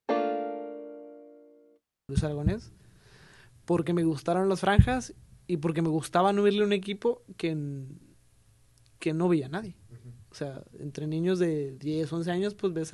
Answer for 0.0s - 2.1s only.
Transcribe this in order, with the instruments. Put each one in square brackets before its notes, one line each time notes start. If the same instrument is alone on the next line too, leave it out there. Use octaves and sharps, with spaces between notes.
[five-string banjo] A3 A#3 D4 F4 A4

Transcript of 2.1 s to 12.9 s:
Luis Aragonés porque me gustaron las franjas y porque me gustaba no verle un equipo que, que no veía a nadie. Uh -huh. O sea, entre niños de 10, 11 años, pues ves